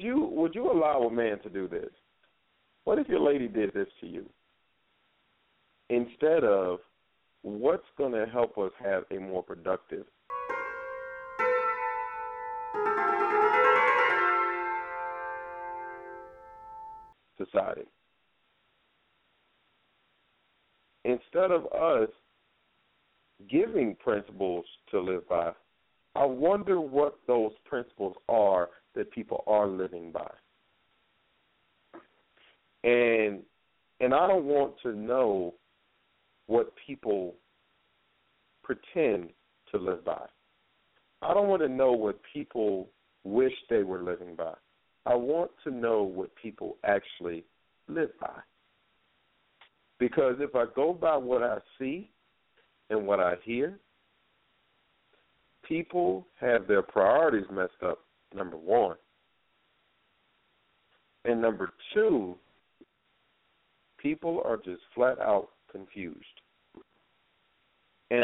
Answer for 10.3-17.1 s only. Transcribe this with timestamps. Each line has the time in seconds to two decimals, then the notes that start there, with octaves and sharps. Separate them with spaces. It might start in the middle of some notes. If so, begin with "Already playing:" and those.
Already playing: B4 C#5
10.49 A#4 C5
11.39 A4 B4
12.74 G#4 A#4
12.86 G4 A4
12.97 F4 G4
13.08 G4 A4
13.20 G4 A4
13.30 G#4 A#4
13.42 G#4 A#4
13.53 A4 B4
13.64 A#4 C5
13.76 B4 C#5
13.87 A#4 C5
13.98 G4 A4
14.09 F4 G4